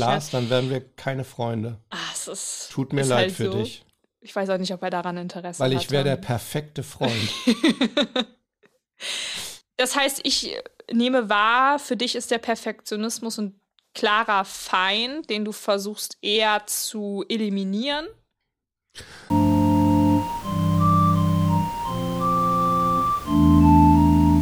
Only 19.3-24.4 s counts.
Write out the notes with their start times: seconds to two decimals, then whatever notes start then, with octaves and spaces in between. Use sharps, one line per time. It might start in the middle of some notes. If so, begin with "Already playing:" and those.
Already playing: G2 F3 A3 D4 A#5
20.43 G2 E3 G3 C6
20.79 D6
21.14 C6
21.49 A#5
21.84 A#2 F3 C4 C6
22.19 D6
23.25 E2 E3 A3 D4 C6
23.60 A5
23.95 A#5